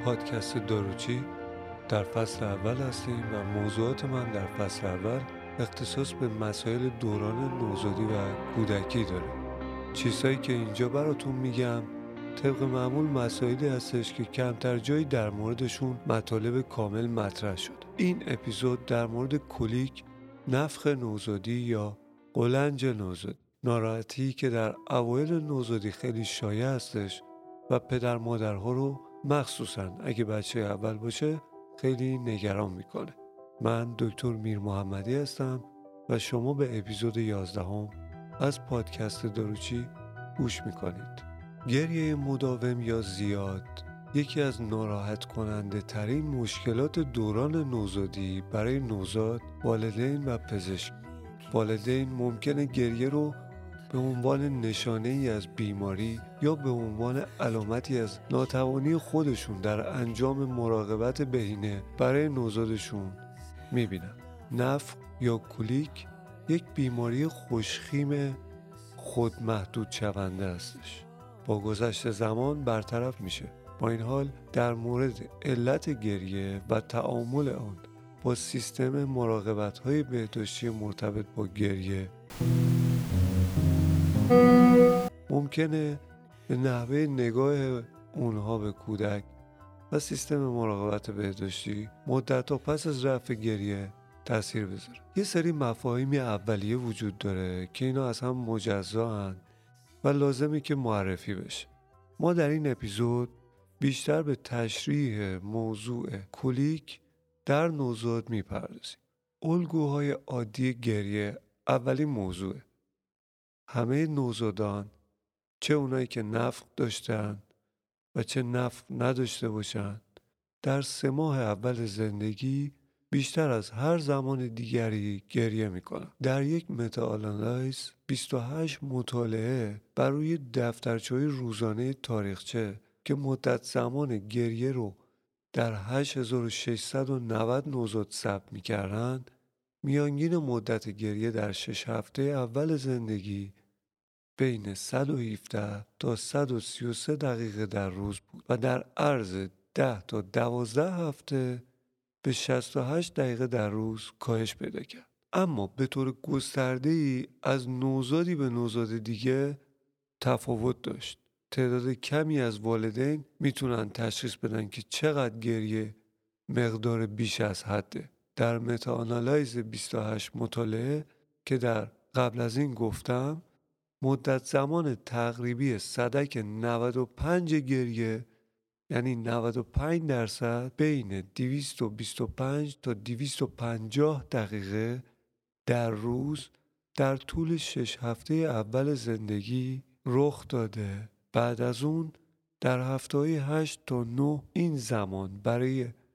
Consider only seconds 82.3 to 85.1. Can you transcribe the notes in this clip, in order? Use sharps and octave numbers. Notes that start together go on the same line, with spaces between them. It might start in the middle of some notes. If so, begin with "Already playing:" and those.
B2 E3
F1 F#2
F2 C3 D#3
G#2 C3 G#3
F3 F#3 B3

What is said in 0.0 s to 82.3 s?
پادکست داروچی در فصل اول هستیم و موضوعات من در فصل اول اختصاص به مسائل دوران نوزادی و کودکی داره. چیزهایی که اینجا براتون میگم طبق معمول مسائلی هستش که کمتر جایی در موردشون مطالب کامل مطرح شد این اپیزود در مورد کلیک نفخ نوزادی یا قلنج نوزادی. ناراحتی که در اوایل نوزادی خیلی شایع هستش و پدر مادرها رو مخصوصا اگه بچه اول باشه خیلی نگران می‌کنه. من دکتر میر محمدی هستم و شما به اپیزود 11 هم از پادکست داروچی گوش می‌کنید. گریه مداوم یا زیاد یکی از ناراحت کننده ترین مشکلات دوران نوزادی برای نوزاد والدین و پزشک. والدین ممکنه گریه رو به عنوان نشانه ای از بیماری یا به عنوان علامتی از ناتوانی خودشون در انجام مراقبت بهینه برای نوزادشون می‌بینن نفق یا کولیک یک بیماری خوشخیم خود محدود شونده هستش. با گذشت زمان برطرف میشه. با این حال در مورد علت گریه و تعامل آن با سیستم مراقبت های بهداشتی مرتبط با گریه